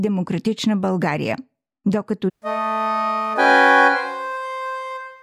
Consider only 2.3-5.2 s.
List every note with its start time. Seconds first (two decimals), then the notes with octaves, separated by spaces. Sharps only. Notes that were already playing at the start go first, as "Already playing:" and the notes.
2.44 A3 D#5
3.38 C#4 F#4 B4 G5 G#5
3.94 C5